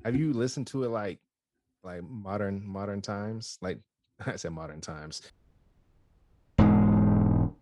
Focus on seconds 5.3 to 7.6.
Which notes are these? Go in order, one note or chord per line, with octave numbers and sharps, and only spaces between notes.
E1 G#2 G#3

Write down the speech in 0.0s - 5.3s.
have you listened to it like like modern modern times? Like I said modern times.